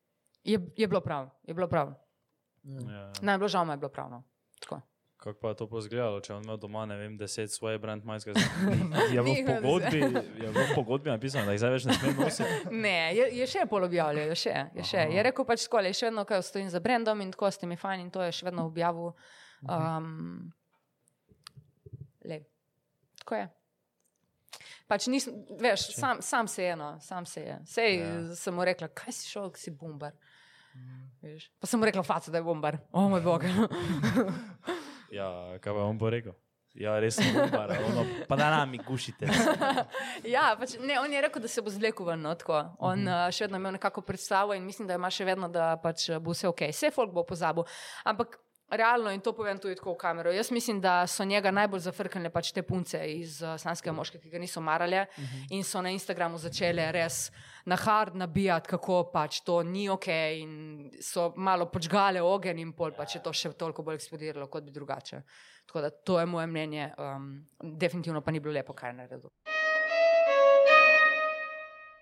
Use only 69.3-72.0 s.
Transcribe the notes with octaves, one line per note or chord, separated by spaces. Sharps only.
D#5
E5
C#5
D#5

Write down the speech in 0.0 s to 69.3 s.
je, je bilo prav, je bilo prav. Ja. Najbolj žal mi je bilo prav. No. Kako pa je to pozgledalo, če on ima doma, ne vem, deset svoje brand majske zgodbe? Je v pogodbi, je v pogodbi napisano, da jih zdaj več ne sme nositi? Ne, je, je še polobjavljal, je še. Je, še. je rekel pač skole, še vedno, kaj stojim za brandom in tako ste mi fajn in to je še vedno objavil. Um, le, tako je. Pač nisem, veš, sam, sam se je eno, sam se je. Sej ja. sem mu rekla, kaj si šel, si bombar. Mm. Pa sem mu rekla, faca, da je bombar. O moj bog. Ja, kaj pa on bo rekel? Ja, res je, pa da nam gušite. ja, pač, ne, on je rekel, da se bo zlekel ven. No, on mm -hmm. uh, še vedno ima nekako predstavo in mislim, da ima še vedno, da pač bo vse ok. Vse folk bo pozabil. Ampak realno, in to povem tudi tako v kamero, jaz mislim, da so njega najbolj zafrknile pač te punce iz uh, Slanskega moške, ki ga niso marale mm -hmm. in so na Instagramu začele res na hard nabijati, kako pač to ni ok in so malo počgale ogen in pol, pač je to še toliko bolj eksplodiralo, kot bi drugače. Tako da to je moje mnenje, um, definitivno pa ni bilo lepo, kaj je naredilo.